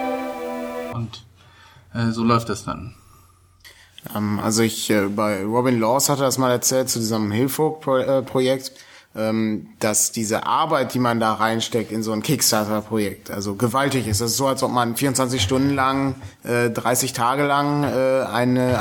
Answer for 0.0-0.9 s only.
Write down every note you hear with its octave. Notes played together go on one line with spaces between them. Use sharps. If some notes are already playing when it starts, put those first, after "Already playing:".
Already playing: C4 E4 B4 D5 G5
B3 E4 B4 D5